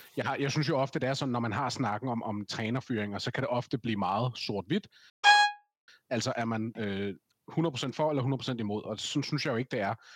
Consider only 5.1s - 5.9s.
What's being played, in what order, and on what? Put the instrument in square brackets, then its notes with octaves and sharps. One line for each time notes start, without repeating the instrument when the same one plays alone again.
[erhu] G#5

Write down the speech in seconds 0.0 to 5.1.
Jeg, har, jeg synes jo ofte, det er sådan, når man har snakken om, om trænerfyringer, så kan det ofte blive meget sort-hvidt.